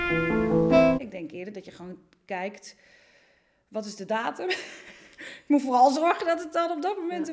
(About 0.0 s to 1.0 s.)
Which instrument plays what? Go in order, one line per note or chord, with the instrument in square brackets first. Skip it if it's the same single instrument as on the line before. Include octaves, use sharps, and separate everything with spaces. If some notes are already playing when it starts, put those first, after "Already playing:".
Already playing: [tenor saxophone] F4
[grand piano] E3
A3
E3
[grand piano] C4 [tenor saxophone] E4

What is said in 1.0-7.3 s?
Ik denk eerder dat je gewoon kijkt, wat is de datum? ik moet vooral zorgen dat het dan op dat moment Ja.